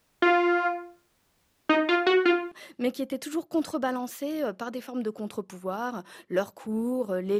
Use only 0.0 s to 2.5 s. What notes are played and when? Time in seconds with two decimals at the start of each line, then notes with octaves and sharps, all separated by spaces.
0.22 F4
1.69 D#4
1.89 F4
2.06 F#4
2.25 F4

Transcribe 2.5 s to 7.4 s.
mais qui étaient toujours contrebalancés euh, par des formes de contre-pouvoir, leurs cours, euh, les